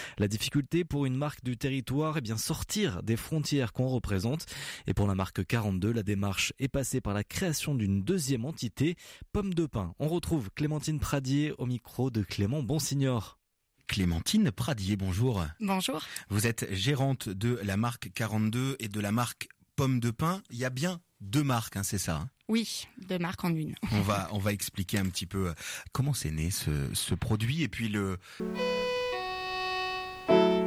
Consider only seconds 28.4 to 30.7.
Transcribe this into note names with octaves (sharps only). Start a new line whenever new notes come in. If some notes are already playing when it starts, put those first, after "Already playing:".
Already playing: F#3 A3
B4
F#4
F#3 A3 E4 A4